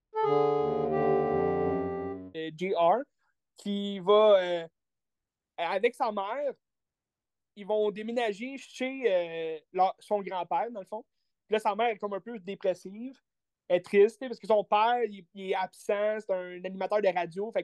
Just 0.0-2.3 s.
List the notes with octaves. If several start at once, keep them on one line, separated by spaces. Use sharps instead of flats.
A4
D3 G#4
D#2
D3 G4
F2
F#2
F#2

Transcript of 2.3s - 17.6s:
JR, qui va, avec sa mère, ils vont déménager chez leur- son grand-père, dans le fond. Puis là, sa mère est comme un peu dépressive. Est triste parce que son père, il, est absent, c'est un animateur de radio, fait